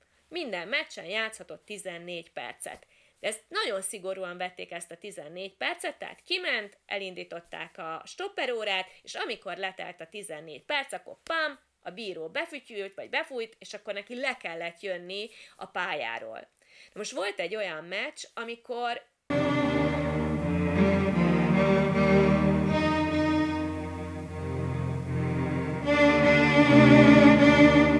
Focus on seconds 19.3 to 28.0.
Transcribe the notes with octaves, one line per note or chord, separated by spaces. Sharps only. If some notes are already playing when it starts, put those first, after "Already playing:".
Already playing: F2 C3 D#3 D4
D#2 D#3
F2 D3
G3
D#2 D#3 F3
G3
D#2 D#3 G3
F2 D3 D#4
D#4
F2 D#3
F2 C3 D#3
F2 C3 D#3
D#2 D3 D4
D4
D2 C3 D#3
D#2 D#3 D4